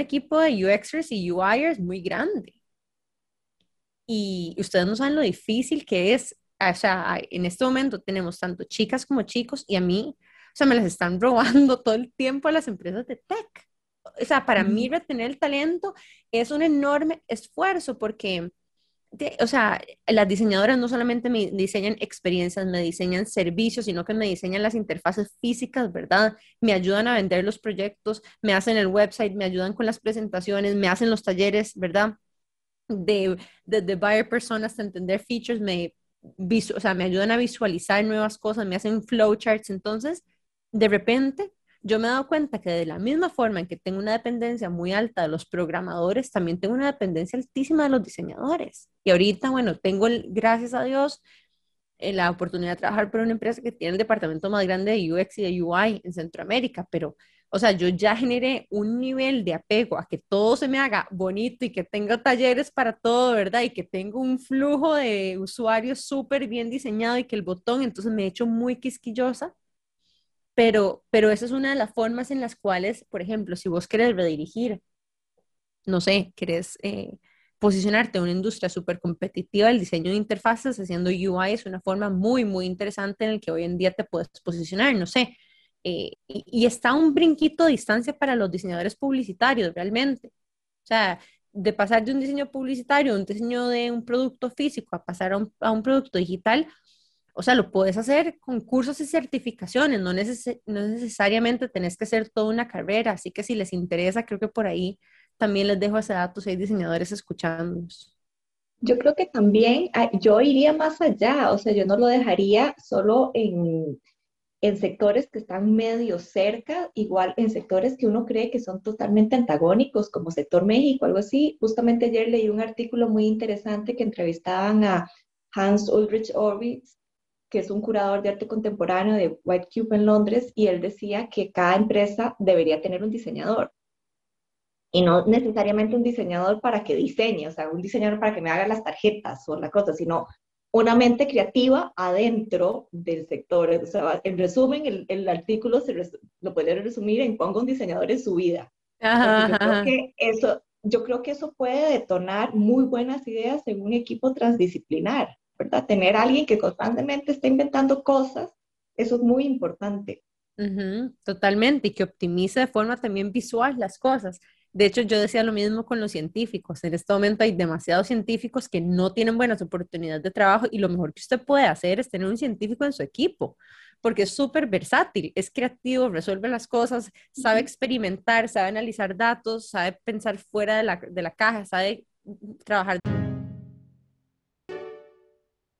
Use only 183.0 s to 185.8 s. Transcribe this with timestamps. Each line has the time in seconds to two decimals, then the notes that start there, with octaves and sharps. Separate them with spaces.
183.05 F2 G#2 C3 G3 G#3
184.69 F#4 A4 D5